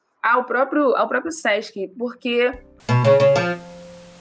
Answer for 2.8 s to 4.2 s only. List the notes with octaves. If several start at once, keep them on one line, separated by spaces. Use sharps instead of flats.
B2
C#3
C#3
F3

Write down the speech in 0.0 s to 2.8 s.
ao próprio, ao próprio SESC, porque